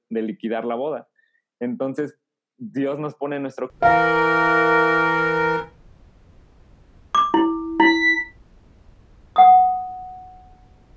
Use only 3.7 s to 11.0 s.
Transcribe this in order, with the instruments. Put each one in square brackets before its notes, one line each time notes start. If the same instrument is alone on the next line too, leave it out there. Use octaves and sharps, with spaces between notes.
[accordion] E3 A#4 [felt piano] F5
[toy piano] D6
E4
[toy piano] E4 [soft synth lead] B6
[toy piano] F#5 D#6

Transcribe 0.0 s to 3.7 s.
de liquidar la boda. Entonces, Dios nos pone en nuestro